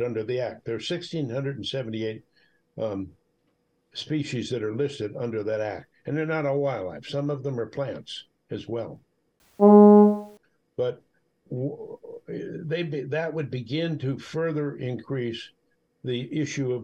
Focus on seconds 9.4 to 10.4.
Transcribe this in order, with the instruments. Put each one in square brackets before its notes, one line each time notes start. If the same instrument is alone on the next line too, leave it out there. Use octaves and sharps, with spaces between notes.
[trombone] G#3